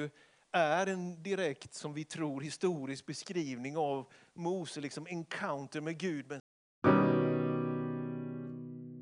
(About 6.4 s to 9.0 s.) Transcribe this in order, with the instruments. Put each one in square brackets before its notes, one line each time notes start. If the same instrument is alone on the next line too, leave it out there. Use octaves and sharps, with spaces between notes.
[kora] B2 D#3 [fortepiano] G3 C#4 D6